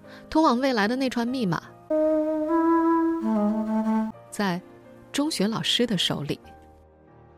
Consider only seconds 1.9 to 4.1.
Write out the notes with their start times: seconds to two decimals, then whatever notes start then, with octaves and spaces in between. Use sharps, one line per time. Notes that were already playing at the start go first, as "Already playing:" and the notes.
Already playing: D#4
2.49 E4
3.21 A3
3.36 G#3
3.50 A3
3.65 A3
3.84 A3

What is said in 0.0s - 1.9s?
通往未来的那串密码。